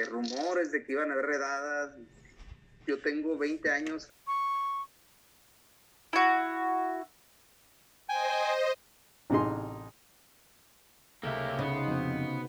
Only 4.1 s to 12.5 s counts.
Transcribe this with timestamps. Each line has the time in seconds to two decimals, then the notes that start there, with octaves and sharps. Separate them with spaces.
4.27 C#6
6.13 E4 F#4
8.09 C5 D#5 G5 G#5
9.30 A1 C3 D#4 G#4 C6
11.23 C#2 C3 A#3 G4 A4 E5 B6
11.59 C#3 B3 D#4
11.73 C5
11.87 F2 C4 D#4 F#4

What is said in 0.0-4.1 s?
rumores de que iban a haber redadas. Yo tengo 20 años